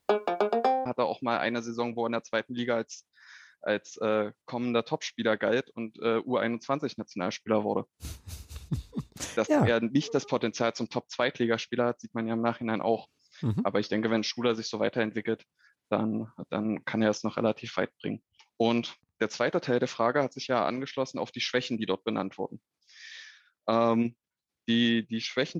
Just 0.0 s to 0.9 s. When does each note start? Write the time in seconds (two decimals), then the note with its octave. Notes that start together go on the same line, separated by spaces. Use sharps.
0.09 G#3
0.27 F3
0.40 G#3
0.53 A#3
0.64 C4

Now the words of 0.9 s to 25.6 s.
hatte auch mal eine Saison, wo er in der zweiten Liga als als äh, kommender Topspieler galt und äh, U21-Nationalspieler wurde. Dass ja. er nicht das Potenzial zum Top-Zweitligaspieler hat, sieht man ja im Nachhinein auch. Mhm. Aber ich denke, wenn Schuler sich so weiterentwickelt, dann, dann kann er es noch relativ weit bringen. Und der zweite Teil der Frage hat sich ja angeschlossen auf die Schwächen, die dort benannt wurden. Ähm, die, die Schwächen,